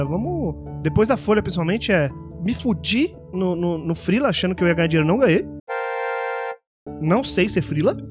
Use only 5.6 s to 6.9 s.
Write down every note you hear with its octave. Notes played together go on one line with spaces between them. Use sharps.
A#4 C5 F5 G5 A5